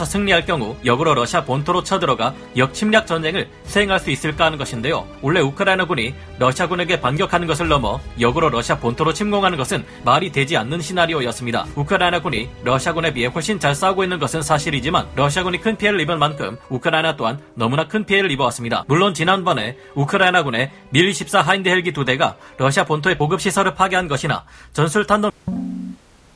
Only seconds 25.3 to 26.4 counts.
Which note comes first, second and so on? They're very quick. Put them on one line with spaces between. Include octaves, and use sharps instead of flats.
F#3 A#3 C4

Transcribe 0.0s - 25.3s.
승리할 경우 역으로 러시아 본토로 쳐들어가 역침략 전쟁을 수행할 수 있을까 하는 것인데요. 원래 우크라이나군이 러시아군에게 반격하는 것을 넘어 역으로 러시아 본토로 침공하는 것은 말이 되지 않는 시나리오였습니다. 우크라이나군이 러시아군에 비해 훨씬 잘 싸우고 있는 것은 사실이지만 러시아군이 큰 피해를 입은 만큼 우크라이나 또한 너무나 큰 피해를 입어왔습니다. 물론 지난번에 우크라이나군의 밀14 하인드 헬기 두 대가 러시아 본토의 보급 시설을 파괴한 것이나 전술탄도